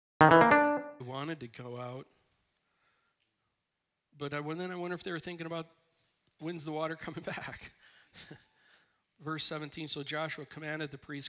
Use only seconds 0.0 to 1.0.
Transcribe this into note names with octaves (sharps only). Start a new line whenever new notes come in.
D#3
E3
A#3
D4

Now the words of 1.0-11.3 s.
wanted to go out. But I, then I wonder if they were thinking about when's the water coming back? Verse 17 So Joshua commanded the priests